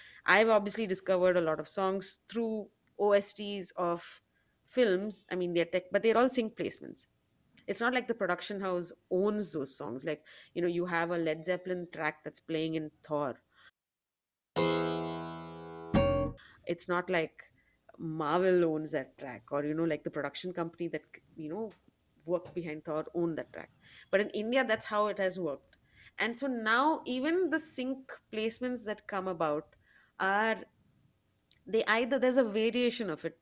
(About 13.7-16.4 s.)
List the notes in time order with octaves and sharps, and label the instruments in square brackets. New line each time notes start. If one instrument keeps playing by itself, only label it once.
[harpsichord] E2 [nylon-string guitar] C5 D#5
[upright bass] F1 D4 [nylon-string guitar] D#3 A#3 C#5